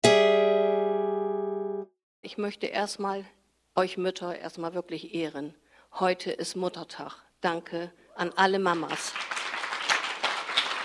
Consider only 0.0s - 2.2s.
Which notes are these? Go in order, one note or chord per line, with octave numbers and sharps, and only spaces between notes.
G3 G#4 E5